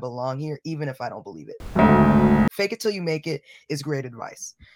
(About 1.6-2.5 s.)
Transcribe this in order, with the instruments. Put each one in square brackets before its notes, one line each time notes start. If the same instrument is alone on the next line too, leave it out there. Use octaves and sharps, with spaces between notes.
[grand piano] G#1 D2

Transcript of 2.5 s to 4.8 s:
Fake it till you make it is great advice.